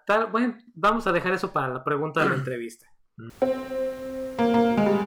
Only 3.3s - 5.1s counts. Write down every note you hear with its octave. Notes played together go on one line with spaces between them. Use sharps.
C4
A#3
A#3
G#3
G3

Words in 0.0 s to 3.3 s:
bueno, vamos a dejar eso para la pregunta de la entrevista.